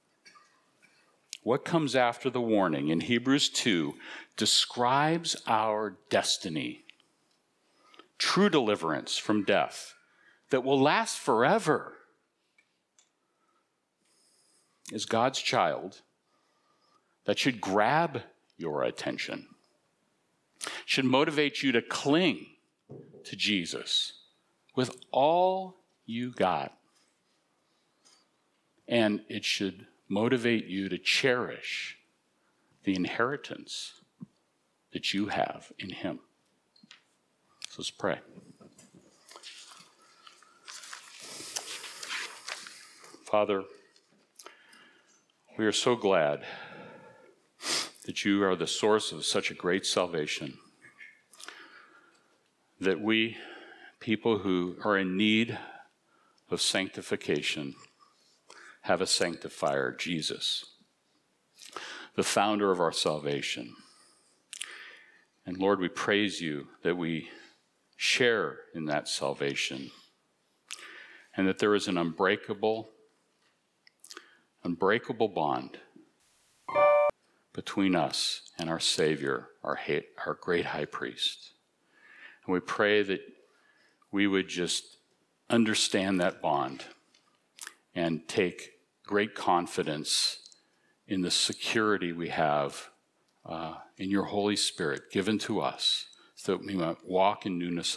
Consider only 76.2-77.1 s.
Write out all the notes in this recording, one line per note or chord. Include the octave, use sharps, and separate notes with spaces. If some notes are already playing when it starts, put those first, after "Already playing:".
D5 F#5 A#5 C6